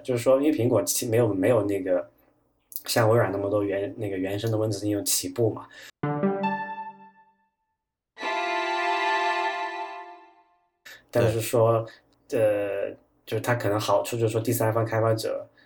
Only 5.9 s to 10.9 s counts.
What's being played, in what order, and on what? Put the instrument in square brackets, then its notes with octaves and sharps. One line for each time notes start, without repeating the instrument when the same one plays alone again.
[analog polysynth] D3
G3
A5
[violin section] E4 F4 G4 A5 B6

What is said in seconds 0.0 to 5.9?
就是说，因为苹果其没有没有那个 像微软那么多原那个原生的 Windows 应用起步嘛，